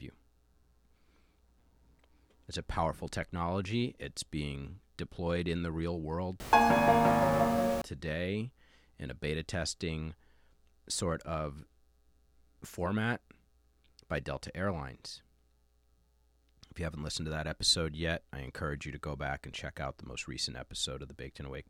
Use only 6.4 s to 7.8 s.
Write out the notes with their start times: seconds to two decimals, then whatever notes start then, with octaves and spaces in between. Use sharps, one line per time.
6.53 A#3 G#5
6.70 G#1
6.87 A#3
7.05 G#1
7.22 F#3
7.39 A#3
7.58 F#3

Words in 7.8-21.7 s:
today in a beta testing sort of format by Delta Airlines. If you haven't listened to that episode yet, I encourage you to go back and check out the most recent episode of the Baked and Awake